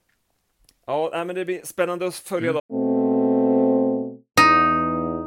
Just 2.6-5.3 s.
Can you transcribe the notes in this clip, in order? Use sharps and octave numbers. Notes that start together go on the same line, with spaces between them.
B2 A3 C4
E2 D#4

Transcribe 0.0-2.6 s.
Ja, men det blir spännande att följa mm.